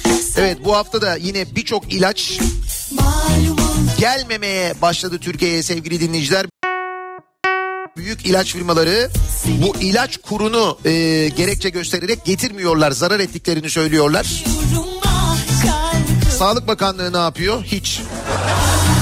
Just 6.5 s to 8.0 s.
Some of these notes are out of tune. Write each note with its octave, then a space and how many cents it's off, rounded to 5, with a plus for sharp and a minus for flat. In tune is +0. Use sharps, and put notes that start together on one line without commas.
F#4 -5
F#4 +30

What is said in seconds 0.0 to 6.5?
Evet bu hafta da yine birçok ilaç gelmemeye başladı Türkiye'ye sevgili dinleyiciler.